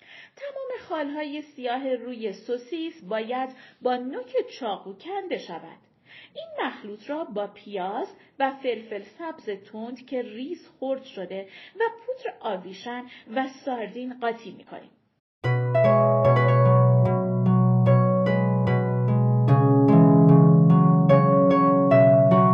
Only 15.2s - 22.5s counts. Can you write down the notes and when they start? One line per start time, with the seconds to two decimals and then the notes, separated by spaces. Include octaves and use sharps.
15.44 B2 B4
15.75 E5
15.84 G#3 C#5
16.24 B2 C#5
16.36 B4
16.48 C#5
16.65 F#3
17.05 B2
17.46 F#3
17.86 B2 C#5
18.26 G#3 B4
18.67 B2 B4
19.08 G#3
19.48 C#3 G#4
19.88 E3 G#3
20.29 C#3
20.70 F#3
21.09 C#3 C#5
21.50 F#3 C#5
21.90 B2 E5
22.31 F#3 F#4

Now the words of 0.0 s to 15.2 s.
تمام خالهای سیاه روی سوسیس باید با نوک چاقو کنده شود. این مخلوط را با پیاز و فلفل سبز تند که ریز خرد شده و پودر آویشن و ساردین قاطی می‌کنیم.